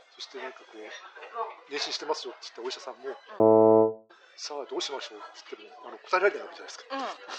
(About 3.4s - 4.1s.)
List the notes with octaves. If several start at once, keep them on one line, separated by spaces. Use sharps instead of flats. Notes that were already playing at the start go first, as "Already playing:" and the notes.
Already playing: A2